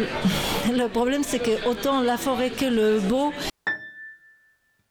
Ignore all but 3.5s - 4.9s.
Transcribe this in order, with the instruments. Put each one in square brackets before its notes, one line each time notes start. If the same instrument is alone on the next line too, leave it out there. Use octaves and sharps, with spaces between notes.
[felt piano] A6